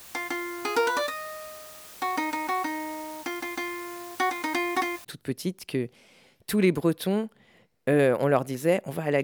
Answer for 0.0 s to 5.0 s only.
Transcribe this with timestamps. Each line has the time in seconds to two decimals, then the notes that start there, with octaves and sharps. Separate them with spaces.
0.15 F4
0.30 F4
0.65 G#4
0.76 A#4
0.87 B4
0.97 D5
1.08 D#5
2.02 F#4
2.17 D#4
2.33 D#4
2.48 F#4
2.64 D#4
3.26 F4
3.42 F4
3.57 F4
4.20 F#4
4.31 F4
4.44 D#4
4.55 F4
4.76 F#4
4.82 F4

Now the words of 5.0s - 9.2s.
toute petite, que tous les Bretons, on leur disait, on va à la